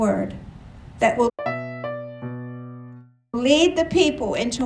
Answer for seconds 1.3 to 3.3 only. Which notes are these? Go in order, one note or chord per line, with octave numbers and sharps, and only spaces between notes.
D5
B2 E5
D5
B2